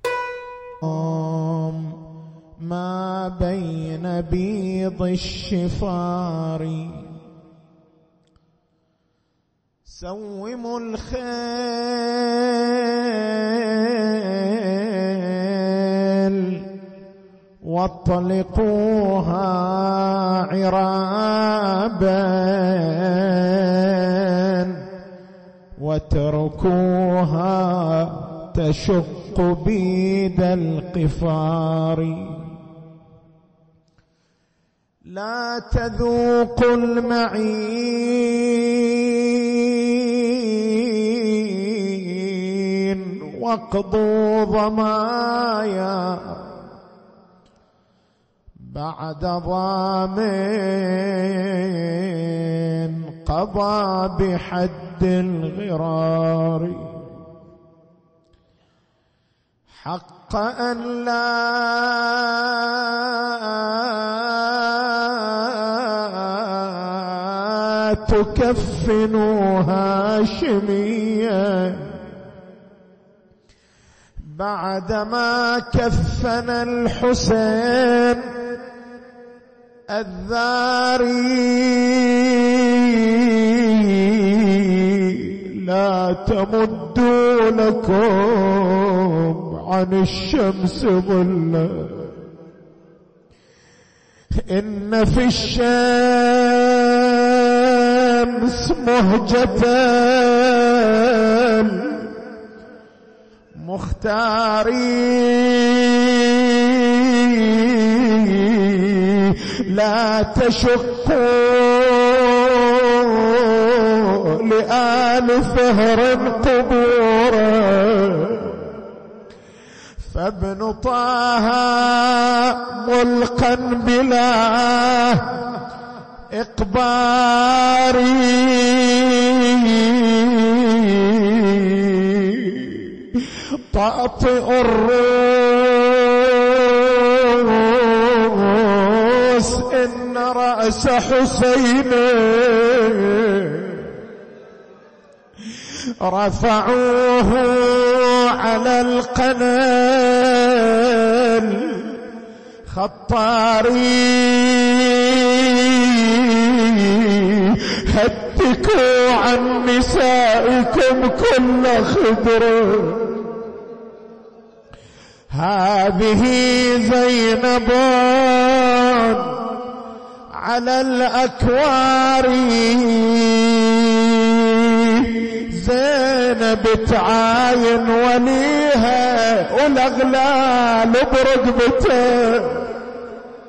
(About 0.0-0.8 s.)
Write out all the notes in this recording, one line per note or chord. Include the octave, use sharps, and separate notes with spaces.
B4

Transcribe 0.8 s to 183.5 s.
ما بين بيض الشفار. سوموا الخيل واطلقوها عرابا واتركوها تشق بيد القفار. لا تذوقوا المعين واقضوا ضمايا بعد ضامن قضى بحد الغرار. حق أن لا تكفنوا هاشميا. بعدما كفن الحسين الذاري لا تمدوا لكم عن الشمس ظلا. إن في الشمس مهجة مختاري لا تشقوا لآل فهر قبورا فابن طه ملقا بلا إقبار. طأطئ الروس إن رأس حسين رفعوه على القنال خطاري هتكوا عن نسائكم كل خضر. هذه زينب على الأكوار. زينب تعاين وليها والأغلال برقبته.